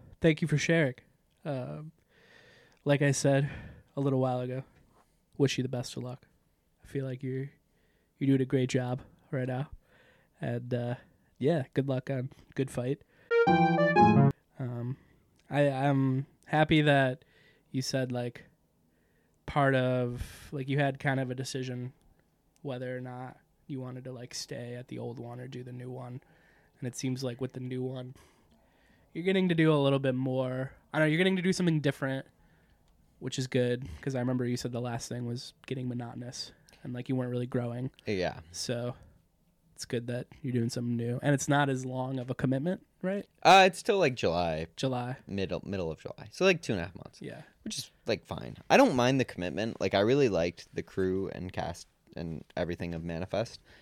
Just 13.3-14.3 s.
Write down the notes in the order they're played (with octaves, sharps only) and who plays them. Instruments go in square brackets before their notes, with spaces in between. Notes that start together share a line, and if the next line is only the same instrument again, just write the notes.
[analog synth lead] A#4
[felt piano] E3 F3 [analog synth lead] G5
[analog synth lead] D5
[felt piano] A2 F3 G#3 [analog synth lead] G#5
[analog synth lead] C#3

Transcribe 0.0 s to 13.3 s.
Thank you for sharing. Um, like I said a little while ago, wish you the best of luck. I feel like you're you're doing a great job right now, and uh, yeah, good luck on good fight.